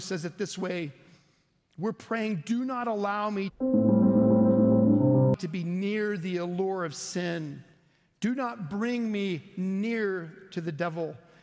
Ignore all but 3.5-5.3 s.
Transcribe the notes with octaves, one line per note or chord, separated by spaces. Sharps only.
C4
A2
G3
C4
A2
G3
C4
A2
G3
D4
C3
G3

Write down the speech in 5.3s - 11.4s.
to be near the allure of sin. Do not bring me near to the devil.